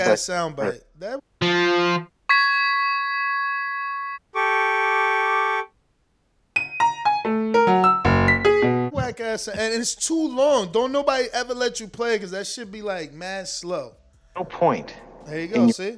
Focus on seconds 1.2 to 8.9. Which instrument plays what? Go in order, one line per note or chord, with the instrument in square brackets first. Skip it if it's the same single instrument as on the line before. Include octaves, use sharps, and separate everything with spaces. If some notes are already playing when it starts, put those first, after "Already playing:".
[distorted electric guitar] F3
[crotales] C#6 G#6 B6
[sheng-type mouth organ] G4 A4 C#6 D6
[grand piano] D#7
A#5
G#5
A3
A#4
F#3
E6
F#1
B6
G#4
B2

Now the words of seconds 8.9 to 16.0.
whack ass, and it's too long. Don't nobody ever let you play because that should be like mad slow. No point. There you go. your See,